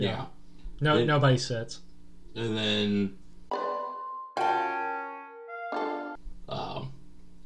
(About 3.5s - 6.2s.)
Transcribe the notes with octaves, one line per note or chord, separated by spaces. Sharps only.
B4 D5 B5 C6
C#4 F4 F#4 A#4 G5 A5
F5
D4 F4 A4